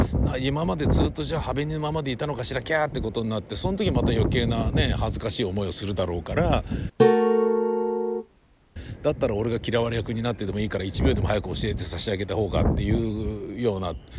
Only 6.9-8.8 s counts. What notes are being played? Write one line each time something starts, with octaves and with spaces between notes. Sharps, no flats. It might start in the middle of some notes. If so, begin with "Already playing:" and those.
A3 F#4 A4 A#4